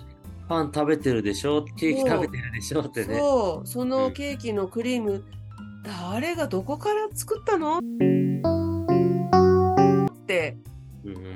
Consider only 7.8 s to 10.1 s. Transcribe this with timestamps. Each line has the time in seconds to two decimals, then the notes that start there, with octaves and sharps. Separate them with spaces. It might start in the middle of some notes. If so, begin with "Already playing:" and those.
Already playing: A#3
8.00 C#3 F#3
8.44 F#2 E4
8.88 C#3 F#3 F4
9.33 F#2 F#4
9.77 C#3 F#3 G4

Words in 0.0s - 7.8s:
パン食べてるでしょ？ケーキ食べてるでしょ？ってね。そう、そうのんケーキのクリーム、誰がどこから作ったの？